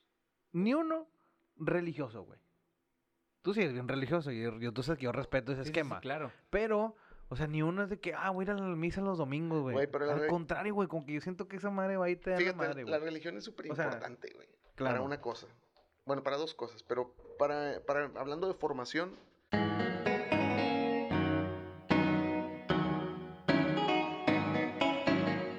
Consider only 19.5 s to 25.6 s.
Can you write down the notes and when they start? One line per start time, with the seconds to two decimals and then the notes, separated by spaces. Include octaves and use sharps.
19.53 G#2 G#3
19.56 E3
19.79 F#3 A#3
20.06 G#3 B3
20.32 G#2 E3 D#4
20.40 C#4
20.50 B3
20.58 A#3 C#4
21.11 F#2 D#3 F#3
21.90 F#2 D#3 F#3 B3 D#4
22.70 E2 D#3 F#3
23.49 E2 D#3 F#3 C#4 E4
23.77 G#4
23.88 D#4 F#4
24.28 G#2 D#3 F#3 B3 D#4
24.54 B3 D#4
24.81 C#4 E4
25.07 G#2 D#3 F#3 C#4 E4
25.27 A#3 C#4